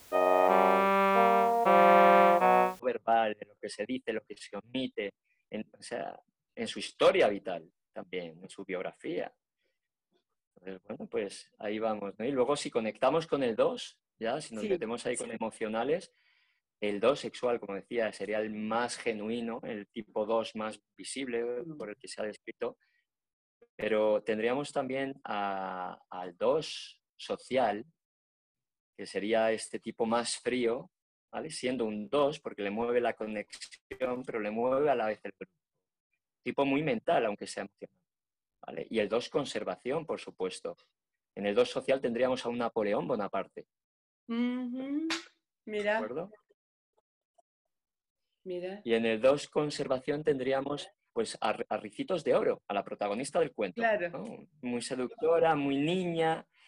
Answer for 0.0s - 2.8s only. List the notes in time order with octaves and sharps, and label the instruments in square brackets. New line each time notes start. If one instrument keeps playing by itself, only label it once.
[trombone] F#2 [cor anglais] D#5
[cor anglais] G3
[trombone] A#3
[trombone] F3 [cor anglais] G3
[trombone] B2 [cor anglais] F#3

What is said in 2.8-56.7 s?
verbal, en lo que se dice, lo que se omite, en, o sea, en su historia vital también, en su biografía bueno, pues ahí vamos, ¿no? Y luego si conectamos con el 2, ya, si nos metemos ahí con emocionales, el 2 sexual, como decía, sería el más genuino, el tipo 2 más visible mm. por el que se ha descrito, pero tendríamos también al 2 social, que sería este tipo más frío, ¿vale? Siendo un 2, porque le mueve la conexión, pero le mueve a la vez el grupo. Tipo muy mental, aunque sea emocional. Y el 2, conservación, por supuesto. En el 2 social tendríamos a un Napoleón Bonaparte. Mira. Mira. Y en el 2, conservación, tendríamos pues a, Ricitos de Oro, a la protagonista del cuento. Muy seductora, muy niña,